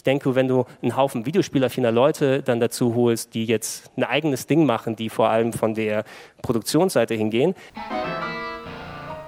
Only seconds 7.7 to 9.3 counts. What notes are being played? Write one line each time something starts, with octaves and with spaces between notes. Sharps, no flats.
A3 G#5 A#5
F#3 B3 D#4 C5 F#5
E3 F3 A3 E5
A#3 E4 D6 F6
F2 D3
D#5 A#5